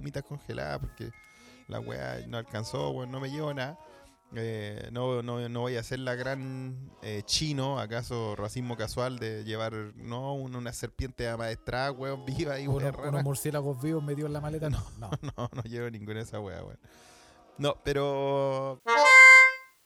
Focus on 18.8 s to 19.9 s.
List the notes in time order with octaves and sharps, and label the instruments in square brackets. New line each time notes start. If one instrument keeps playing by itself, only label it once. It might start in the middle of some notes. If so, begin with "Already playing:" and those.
[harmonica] A#3
D4
C5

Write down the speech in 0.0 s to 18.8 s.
humitas congeladas porque la wea no alcanzó, bueno, no me llevo nada. Eh, no, no, no voy a ser la gran eh, chino, acaso racismo casual de llevar no Un- una serpiente amaestrada, weón, viva y unos murciélagos vivos metidos en la maleta, no. no. No, no llevo ninguna de esas weas, weón. No, pero,